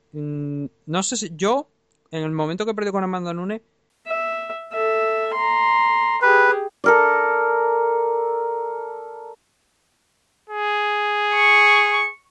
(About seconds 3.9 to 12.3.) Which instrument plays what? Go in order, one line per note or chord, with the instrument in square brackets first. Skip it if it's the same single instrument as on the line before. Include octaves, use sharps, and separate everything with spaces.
[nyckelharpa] E5
A4 E5
A#5 C6
[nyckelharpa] G4 G#4 [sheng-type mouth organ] B4
[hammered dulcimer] A4 A#4 D5
[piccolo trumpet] G#4
[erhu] C#6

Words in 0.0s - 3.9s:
mm, no sé si yo, en el momento que perdí con Amanda Nunes,